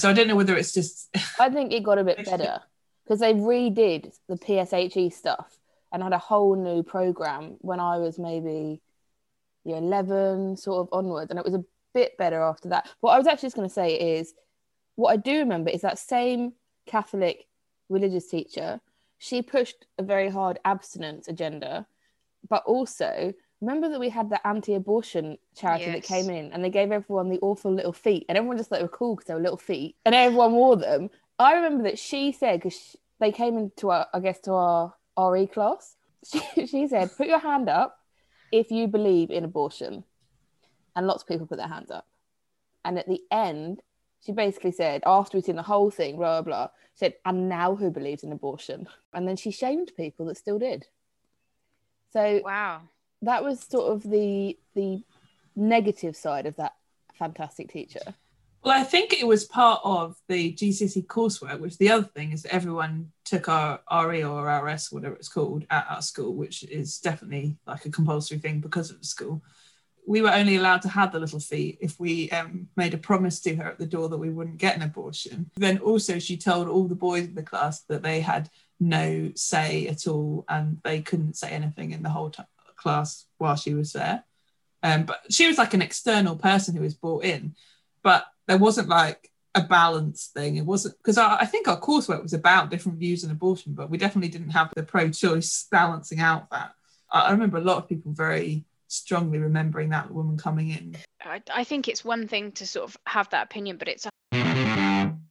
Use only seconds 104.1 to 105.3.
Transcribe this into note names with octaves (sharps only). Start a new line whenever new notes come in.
B2
E2
C3
A2
G2